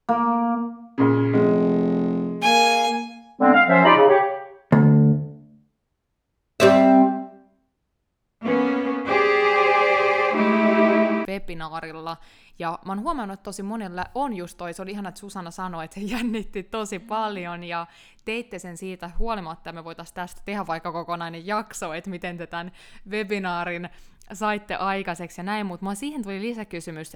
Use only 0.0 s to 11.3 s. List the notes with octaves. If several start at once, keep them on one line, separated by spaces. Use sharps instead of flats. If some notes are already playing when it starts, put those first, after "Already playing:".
A#3
A#2 C#3
F1 G#3
A#3 G#5
D3 G#3 B3 C4
F5
F#2 F3 C#4 C5 E5
D#4 F4 G4 D5 A#5 B5
C#3
G4 C#5
D2
G3 C4 E5
A#3 B3 C#4
G4 G#4 C5 D5
G#3 A3 D#4 E4 G4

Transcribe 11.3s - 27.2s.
webinaarilla. Ja mä oon huomannut, että tosi monella on just toi, se oli ihana, että Susanna sanoi, että se jännitti tosi mm. paljon, ja teitte sen siitä huolimatta, että me voitaisiin tästä tehdä vaikka kokonainen jakso, että miten te tämän webinaarin saitte aikaiseksi ja näin, mutta mä siihen tuli lisäkysymys,